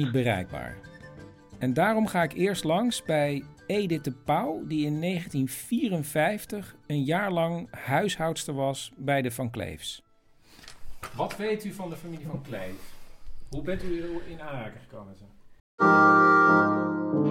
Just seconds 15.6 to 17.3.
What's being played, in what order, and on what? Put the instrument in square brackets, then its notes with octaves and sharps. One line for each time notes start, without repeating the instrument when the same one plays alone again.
[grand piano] G#2 F3 G#3 D#4 [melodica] G4 A#4
[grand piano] G#2 F3 G#3 D#4
D3 G#3 C4 D#4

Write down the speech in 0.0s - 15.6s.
niet bereikbaar. En daarom ga ik eerst langs bij Edith de Pauw, die in 1954 een jaar lang huishoudster was bij de Van Kleefs. Wat weet u van de familie van Kleef? Hoe bent u in aanraking gekomen?